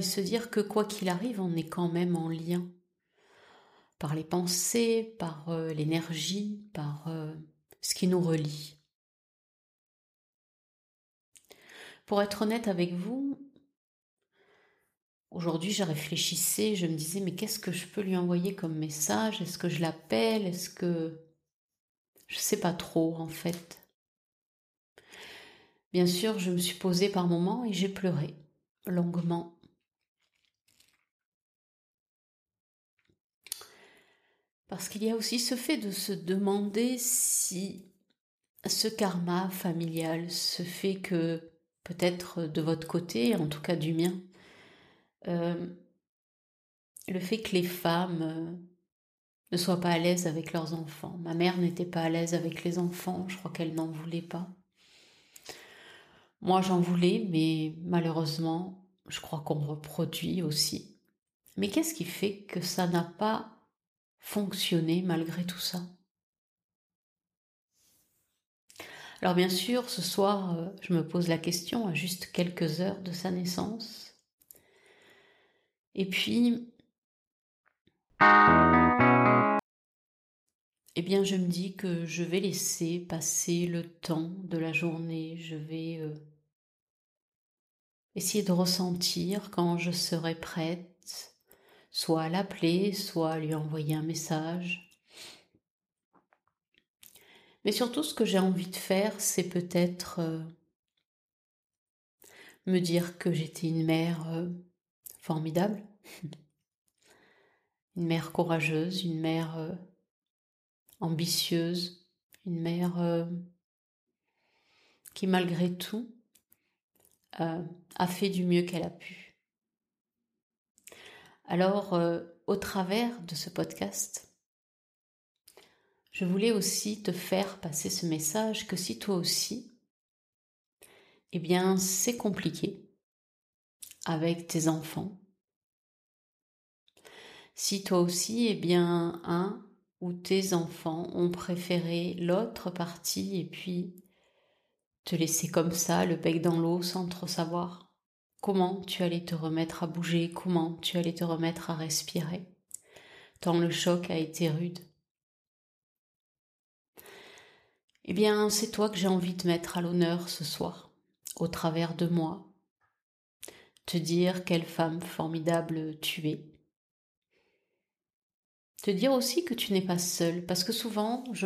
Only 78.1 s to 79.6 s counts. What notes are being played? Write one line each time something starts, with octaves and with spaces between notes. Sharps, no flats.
G#3 D#4 F#4
E2
B3
B2 C#4 E4
G#3